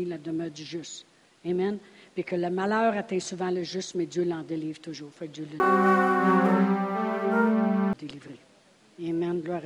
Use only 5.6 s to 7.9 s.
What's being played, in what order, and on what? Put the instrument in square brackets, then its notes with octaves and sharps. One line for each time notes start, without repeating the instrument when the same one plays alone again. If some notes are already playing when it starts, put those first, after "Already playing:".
Already playing: [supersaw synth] G3 C4 [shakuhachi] F#4
[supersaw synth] G3
F#3
[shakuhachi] A4
[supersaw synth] G3 [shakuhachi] G4
[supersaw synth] A3
[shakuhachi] A#4